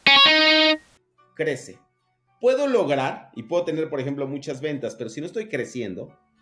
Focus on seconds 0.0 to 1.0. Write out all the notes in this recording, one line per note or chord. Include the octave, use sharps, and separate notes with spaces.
C#4
C#5
D#4